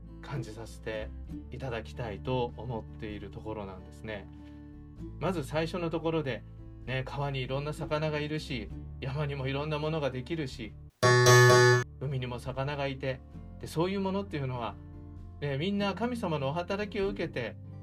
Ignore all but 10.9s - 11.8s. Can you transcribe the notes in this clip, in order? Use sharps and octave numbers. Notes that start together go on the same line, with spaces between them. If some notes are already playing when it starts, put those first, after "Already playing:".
B2
B2 B3
B2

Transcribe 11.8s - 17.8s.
海にも魚がいてでそういうものっていうのは、ね、みんな神様のお働きを受けて